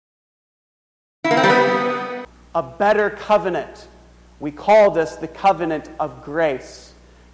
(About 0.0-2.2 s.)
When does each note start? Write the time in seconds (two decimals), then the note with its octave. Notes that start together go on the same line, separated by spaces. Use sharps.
1.24 E4
1.31 A#3
1.37 C4
1.43 G3
1.50 B3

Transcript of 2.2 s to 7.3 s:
a better covenant. We call this the covenant of grace.